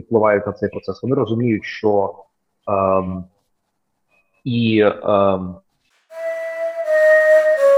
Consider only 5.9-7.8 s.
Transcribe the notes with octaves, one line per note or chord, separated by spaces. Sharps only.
E5
D#5
C#5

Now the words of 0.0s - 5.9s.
впливають на цей процес, вони розуміють, що е, і е,